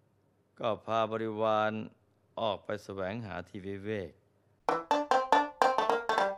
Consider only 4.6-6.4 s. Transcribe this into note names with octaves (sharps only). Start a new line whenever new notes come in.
E3
D4
C4
D4
C4
A3
A#3
A3
G3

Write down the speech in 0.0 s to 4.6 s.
ก็พาบริวารออกไปแสวงหาที่วิเวก